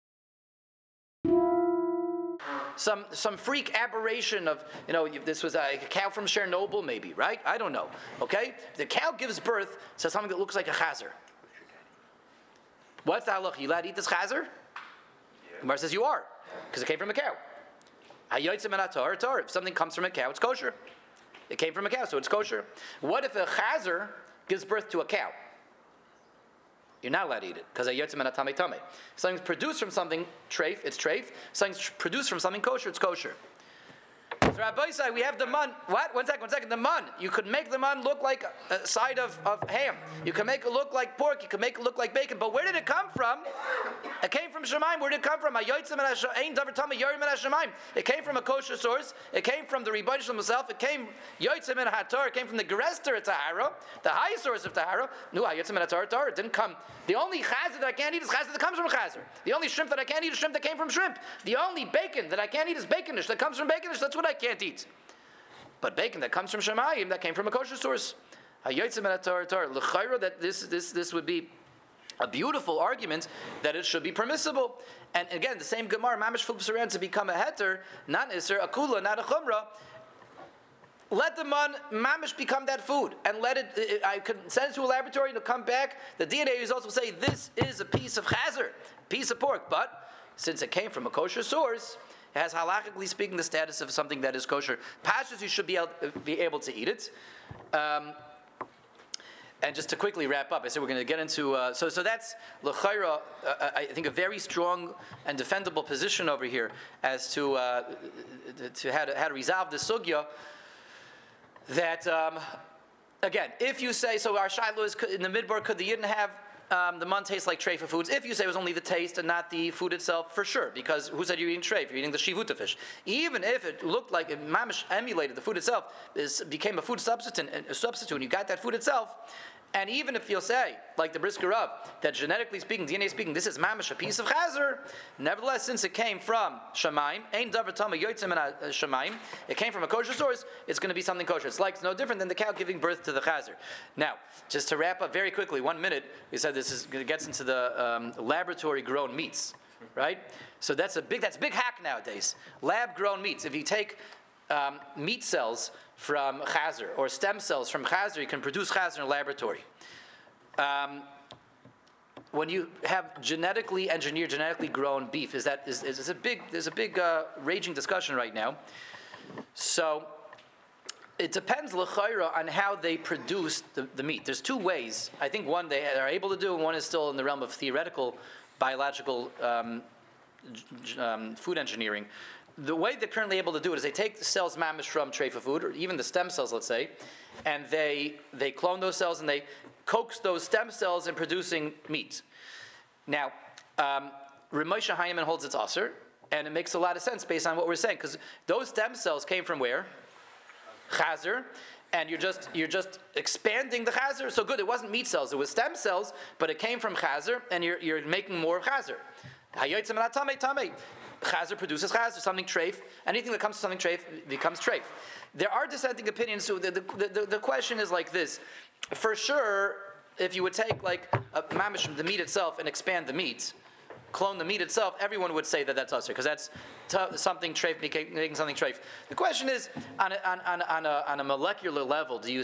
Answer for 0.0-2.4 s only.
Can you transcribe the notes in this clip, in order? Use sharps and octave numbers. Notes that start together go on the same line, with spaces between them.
E4 F4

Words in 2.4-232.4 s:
Some some freak aberration of you know this was a cow from Chernobyl maybe right? I don't know. Okay, the cow gives birth to something that looks like a chazer. What's the halach? You allowed to eat this chazer? Gemara says you are because it came from a cow. Hayotzim and atar. If something comes from a cow, it's kosher. It came from a cow, so it's kosher. What if a chazer gives birth to a cow? You're not allowed to eat it because ayotzim and atame tame. Something's produced from something treif, it's treif. Something's produced from something kosher, it's kosher. So Rabbi we have the mun. What? One second, one second. The mun. You could make the mun look like a side of, of ham. You can make it look like pork. You can make it look like bacon. But where did it come from? It came from Shemaim. Where did it come from? It came from a kosher source. It came from the Rebbeinu himself. It came Yotzim and Hator. It came from the Gerester Tahara, the highest source of Tahara. No, Yotzim and Hator. It didn't come. The only chazer that I can't eat is chazer that comes from chazer. The only shrimp that I can't eat is shrimp that came from shrimp. The only bacon that I can't eat is baconish that comes from baconish. That's what I can't eat. But bacon that comes from Shemayim that came from a kosher source. And that this this this would be a beautiful argument that it should be permissible. And again, the same Gemara, Mamish flips around to become a heter, not Isser, a kula, not a chumrah. Let the mun mamish become that food, and let it. I can send it to a laboratory to come back. The DNA results will say this is a piece of chazer, piece of pork. But since it came from a kosher source, it has halachically speaking the status of something that is kosher. Pashas, you should be able, be able to eat it. Um, and just to quickly wrap up, I said we're going to get into uh, so so that's l'chayra. Uh, I think a very strong and defendable position over here as to uh, to how to how to resolve the sugya. That um, again, if you say so, our shiloh is in the midbar. Could the yidden have um, the mun tastes like treifa foods. If you say it was only the taste and not the food itself, for sure, because who said you're eating treif? You're eating the shibuta fish. Even if it looked like it mamish emulated the food itself, is became a food substitute, a substitute, and you got that food itself. And even if you'll say, like the brisker Rav, that genetically speaking, DNA speaking, this is mamish, a piece of chazer, nevertheless, since it came from shemaim, ain't davar tama yotzim and uh, shemaim, it came from a kosher source, it's going to be something kosher. It's like it's no different than the cow giving birth to the chazer. Now, just to wrap up very quickly, one minute, we said this is gets into the um, laboratory grown meats, right? So that's a big that's big hack nowadays. Lab grown meats. If you take um, meat cells from chazer or stem cells from chazer, you can produce chazer in a laboratory. Um, when you have genetically engineered, genetically grown beef, is that is, is, a big there's a big uh, raging discussion right now. So it depends l'chayra on how they produce the, the meat. There's two ways. I think one they are able to do, and one is still in the realm of theoretical biological um, um, food engineering the way they're currently able to do it is they take the cells mamish from treifa food, or even the stem cells, let's say, and they they clone those cells and they coax those stem cells in producing meat. Now, um, Rav Moshe Heinemann holds its usser, and it makes a lot of sense based on what we're saying, because those stem cells came from where? Chazer, and you're just you're just expanding the chazer. So good, it wasn't meat cells; it was stem cells, but it came from chazer, and you're, you're making more of chazer. Chazer produces chazer, something treif. Anything that comes to something treif becomes treif. There are dissenting opinions. So the, the, the, the question is like this: for sure, if you would take like a mamish, the meat itself, and expand the meat, clone the meat itself, everyone would say that that's usser because that's t- something treif making something treif. The question is, on a, on, on, on, a, on a molecular level, do you